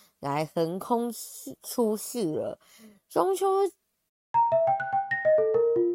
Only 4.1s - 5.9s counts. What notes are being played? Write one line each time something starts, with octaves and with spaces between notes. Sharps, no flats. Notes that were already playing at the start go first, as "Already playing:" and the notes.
A#5
E5
G5
F#6
G5
A#6
D#5
A4
A#4
F4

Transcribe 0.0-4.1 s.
来横空出世了。中秋